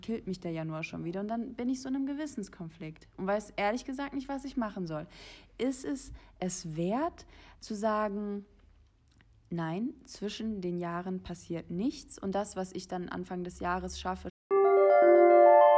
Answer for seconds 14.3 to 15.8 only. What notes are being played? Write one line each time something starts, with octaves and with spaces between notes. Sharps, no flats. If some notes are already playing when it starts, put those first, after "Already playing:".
G4
F5
D5
F5
F4
F5
D5
A5
C6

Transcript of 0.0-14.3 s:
killt mich der Januar schon wieder und dann bin ich so in einem Gewissenskonflikt und weiß ehrlich gesagt nicht, was ich machen soll. Ist es es wert zu sagen, Nein, zwischen den Jahren passiert nichts und das, was ich dann Anfang des Jahres schaffe,